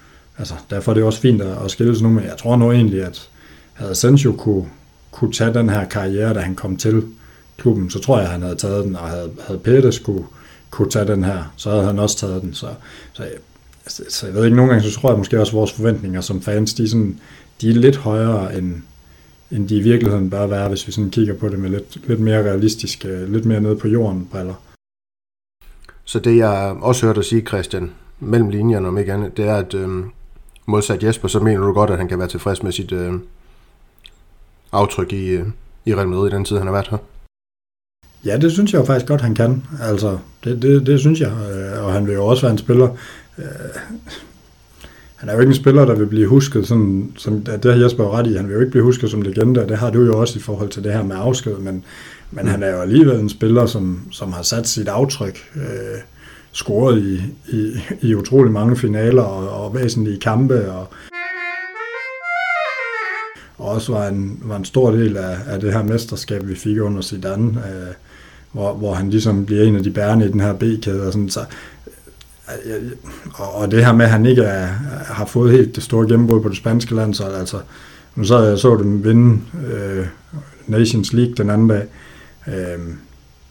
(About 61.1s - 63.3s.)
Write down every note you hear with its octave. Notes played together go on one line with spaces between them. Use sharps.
F4
F#4
F#4
F4
F#4
A4
A#4
C5
F5
F#5
F5
D#5
C5
A#4
A4
F#4
A4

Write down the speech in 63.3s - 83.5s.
og også var en, var en stor del af, af det her mesterskab, vi fik under Zidane, øh, hvor, hvor han ligesom bliver en af de bærende i den her B-kæde. Og sådan, så, øh, og, og det her med, at han ikke er, har fået helt det store gennembrud på det spanske land, så altså, nu så jeg så dem vinde øh, Nations League den anden dag. Øh,